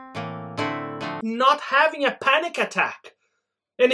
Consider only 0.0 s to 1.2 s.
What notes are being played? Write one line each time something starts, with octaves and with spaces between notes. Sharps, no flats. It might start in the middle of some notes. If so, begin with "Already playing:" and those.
Already playing: C4
A2 E3 A#3
D3 A3 C4 E4
D3 F3 A3 C4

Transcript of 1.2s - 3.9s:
not having a panic attack. And